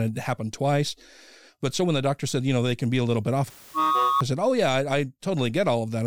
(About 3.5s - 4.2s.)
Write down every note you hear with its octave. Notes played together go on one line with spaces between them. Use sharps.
D#4 C#6 D#6
F#4 B4